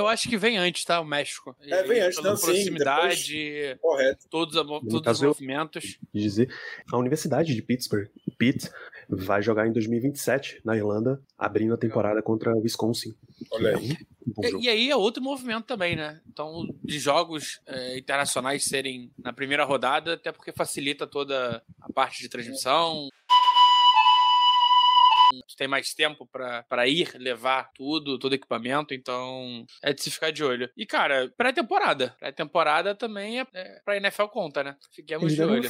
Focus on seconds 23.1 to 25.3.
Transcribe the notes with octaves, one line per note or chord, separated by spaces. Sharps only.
B5
B5
B5
A5
B5
A5
B5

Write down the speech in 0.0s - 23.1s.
Eu acho que vem antes, tá? O México. É, vem antes, não, sim, proximidade, Correto. todos, a- todos os caso, movimentos. Dizer, a Universidade de Pittsburgh, Pitt, vai jogar em 2027 na Irlanda, abrindo a temporada contra o Wisconsin. Olha É aí. E, jogo. e aí é outro movimento também, né? Então, de jogos é, internacionais serem na primeira rodada, até porque facilita toda a parte de transmissão,